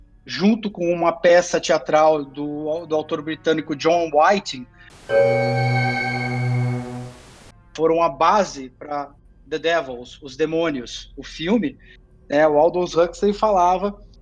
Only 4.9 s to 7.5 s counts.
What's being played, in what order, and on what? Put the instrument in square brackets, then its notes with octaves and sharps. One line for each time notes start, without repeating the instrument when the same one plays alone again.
[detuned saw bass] B2 [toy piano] A4 A#4 C#5 [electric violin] G5 C#7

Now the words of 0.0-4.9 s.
junto com uma peça teatral do, do autor britânico John Whiting,